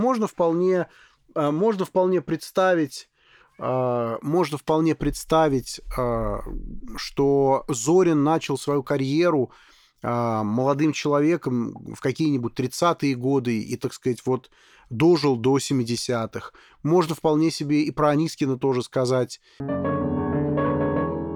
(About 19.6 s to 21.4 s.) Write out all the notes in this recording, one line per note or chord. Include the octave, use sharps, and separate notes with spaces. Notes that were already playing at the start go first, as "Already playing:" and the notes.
Already playing: C#3
F#1 D5
D3 C#5
E2
E2
D3
D3
C#5
E1 B4
E1 C#5
E3 C#5
E3